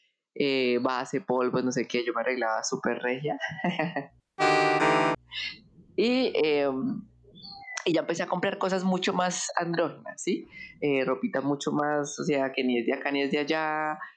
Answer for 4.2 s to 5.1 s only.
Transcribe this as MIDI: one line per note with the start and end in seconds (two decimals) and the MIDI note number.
4.40 4.79 50
4.40 4.79 51
4.40 4.79 63
4.40 4.79 66
4.40 4.79 67
4.80 5.12 50
4.80 5.12 52
4.80 5.12 57
4.80 5.12 63
4.80 5.12 67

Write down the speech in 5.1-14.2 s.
y em, y ya empecé a comprar cosas mucho más andróginas, ¿sí? Eh, ropita mucho más, o sea, que ni es de acá ni es de allá,